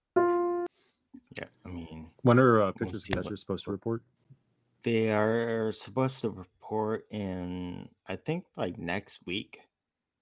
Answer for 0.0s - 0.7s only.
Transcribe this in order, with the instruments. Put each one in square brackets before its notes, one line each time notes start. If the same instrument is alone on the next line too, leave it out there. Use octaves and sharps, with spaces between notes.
[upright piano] F4